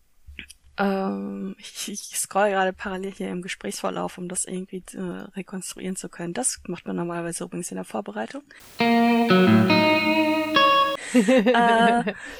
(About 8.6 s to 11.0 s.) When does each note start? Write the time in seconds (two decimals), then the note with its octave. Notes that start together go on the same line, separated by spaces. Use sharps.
8.80 A#3
9.30 F#3
9.47 A2
9.70 D#4
10.56 C#5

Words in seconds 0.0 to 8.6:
ähm, ich, ich scroll gerade parallel hier im Gesprächsverlauf, um das irgendwie äh, rekonstruieren zu können. Das macht man normalerweise übrigens in der Vorbereitung.